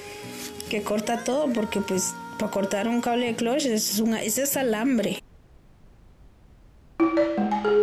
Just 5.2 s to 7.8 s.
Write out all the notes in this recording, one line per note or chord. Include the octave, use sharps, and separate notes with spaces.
E4
D5
G#3
G#5
G#4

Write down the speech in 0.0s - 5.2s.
que corta todo, porque pues para cortar un cable de clutch es, una, es alambre,